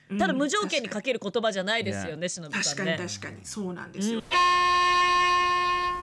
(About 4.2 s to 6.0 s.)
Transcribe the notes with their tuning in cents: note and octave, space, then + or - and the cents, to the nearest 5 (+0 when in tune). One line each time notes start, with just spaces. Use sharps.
F4 +40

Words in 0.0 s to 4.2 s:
ただ無条件に書ける言葉じゃないですよねしのぶさ確かんねに確かにそうなんですよ。